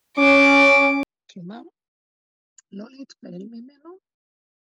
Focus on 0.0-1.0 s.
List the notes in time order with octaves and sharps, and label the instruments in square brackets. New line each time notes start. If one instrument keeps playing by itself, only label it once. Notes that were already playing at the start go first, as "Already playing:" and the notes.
[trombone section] C#4 [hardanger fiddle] D6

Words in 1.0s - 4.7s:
כלומר, לא להתפעל ממנו